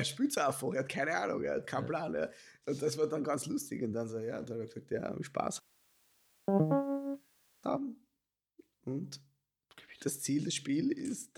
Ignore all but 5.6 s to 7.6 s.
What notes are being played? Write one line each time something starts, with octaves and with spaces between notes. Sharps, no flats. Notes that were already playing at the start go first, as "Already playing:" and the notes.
G3
D#3
C#4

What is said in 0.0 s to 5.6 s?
spielt es einfach, er hat keine Ahnung, er hat keinen Plan. Ja. Und das war dann ganz lustig. Und dann so, ja, dann habe ich gesagt, ja, Spaß